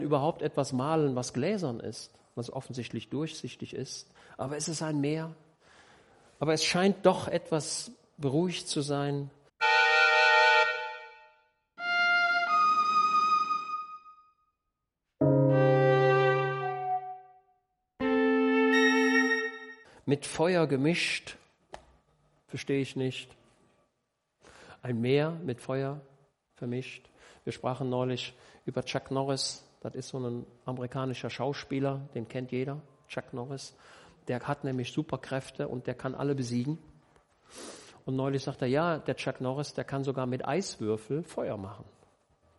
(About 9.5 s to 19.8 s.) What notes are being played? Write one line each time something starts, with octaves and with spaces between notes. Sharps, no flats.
A#4 B4 D#5 G5 A5 F6
F5
D#6
C#3 D#4 C5
G4
F#5
C4 A4
A#6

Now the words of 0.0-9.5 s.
überhaupt etwas malen, was gläsern ist, was offensichtlich durchsichtig ist? Aber es ist ein Meer. Aber es scheint doch etwas beruhigt zu sein,